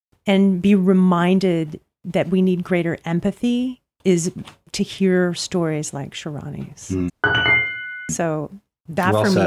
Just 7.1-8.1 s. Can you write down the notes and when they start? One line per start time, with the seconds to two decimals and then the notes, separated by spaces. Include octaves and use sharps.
7.24 F#6
7.35 F#7
7.46 C7